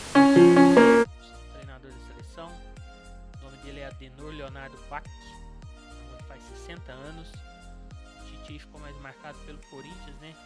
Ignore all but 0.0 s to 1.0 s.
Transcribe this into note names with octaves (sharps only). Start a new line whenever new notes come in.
C#4
F3
C#4
A#3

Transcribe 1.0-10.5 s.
treinador da seleção. O nome dele é Adenor Leonardo Bach, então faz 60 anos. O Tite ficou mais marcado pelo Corinthians, né?